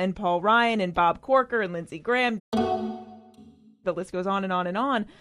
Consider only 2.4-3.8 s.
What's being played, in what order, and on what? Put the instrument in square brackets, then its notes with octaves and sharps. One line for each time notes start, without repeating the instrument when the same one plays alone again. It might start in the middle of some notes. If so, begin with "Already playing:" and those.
[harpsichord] A3 F#4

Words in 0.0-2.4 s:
and Paul Ryan and Bob Corker and Lindsey Graham.